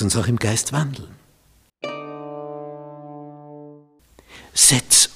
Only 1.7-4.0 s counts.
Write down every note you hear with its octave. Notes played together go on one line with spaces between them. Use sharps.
D3 D#4 D5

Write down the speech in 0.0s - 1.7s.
uns auch im Geist wandeln.